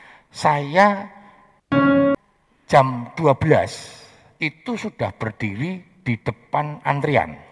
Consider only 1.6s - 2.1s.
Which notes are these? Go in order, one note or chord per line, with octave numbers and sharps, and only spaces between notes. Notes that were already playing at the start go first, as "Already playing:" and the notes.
C#4